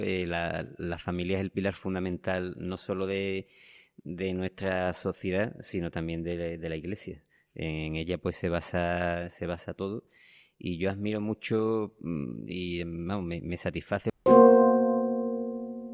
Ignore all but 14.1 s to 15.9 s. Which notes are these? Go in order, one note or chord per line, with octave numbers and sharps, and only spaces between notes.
A#3 B3 F#4 C5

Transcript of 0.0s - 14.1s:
eh, la, la familia es el pilar fundamental no solo de, de nuestra sociedad, sino también de, de la iglesia. En ella pues se basa, se basa todo. Y yo admiro mucho mm, y vamos, me, me satisface